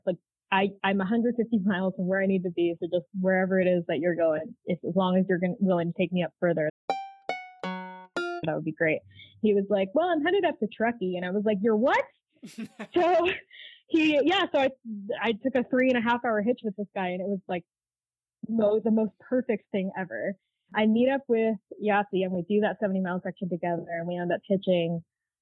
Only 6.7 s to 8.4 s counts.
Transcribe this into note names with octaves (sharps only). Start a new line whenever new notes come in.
G5
F#5
F#3
F4